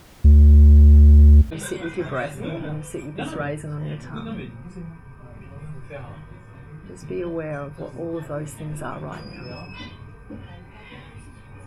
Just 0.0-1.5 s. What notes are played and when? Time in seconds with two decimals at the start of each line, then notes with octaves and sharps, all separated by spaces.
0.24 D2